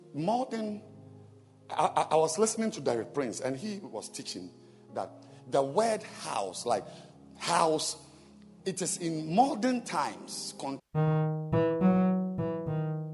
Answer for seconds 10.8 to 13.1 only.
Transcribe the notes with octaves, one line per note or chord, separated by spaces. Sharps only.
D#3
E3
F#3
E3
D#3